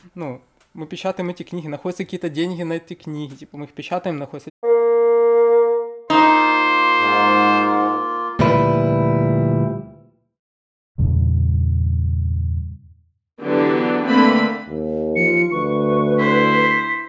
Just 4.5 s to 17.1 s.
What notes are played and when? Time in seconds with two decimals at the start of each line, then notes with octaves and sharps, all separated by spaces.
4.64 A#3
6.10 A#3 D#4 F4 C5
6.98 G#2
8.39 D2 A#2 F3 G3 E4 B4
10.98 E2 G2 A#2 C#3
13.43 D3 E3 F#3 B3 D4 G4
14.06 D3 A3 A#3 C4 B4 B5
14.68 D#2
15.16 F3 C#7
15.52 D2 B4 C#6
16.18 E4 C5 B6